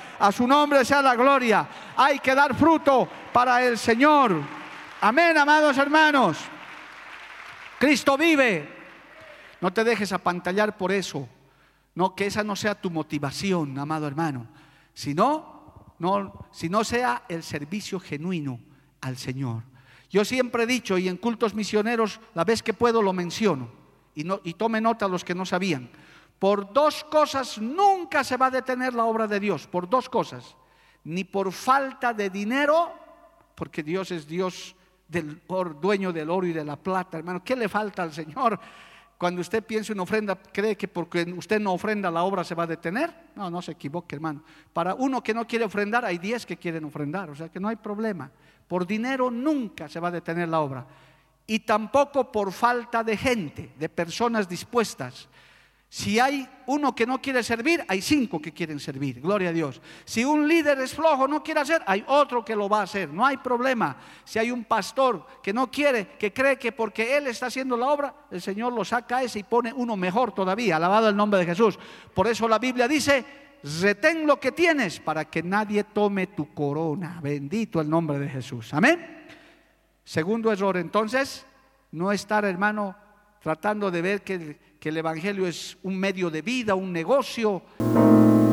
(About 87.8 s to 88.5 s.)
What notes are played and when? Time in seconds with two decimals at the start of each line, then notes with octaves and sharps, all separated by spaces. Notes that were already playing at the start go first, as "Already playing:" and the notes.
Already playing: A#2 A3 C4 D#4
87.95 A#2 A3 C4 D#4